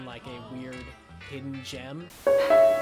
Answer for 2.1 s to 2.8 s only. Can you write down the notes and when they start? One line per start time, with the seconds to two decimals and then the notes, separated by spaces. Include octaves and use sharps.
2.27 C#5
2.50 E5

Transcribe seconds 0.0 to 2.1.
like a weird hidden gem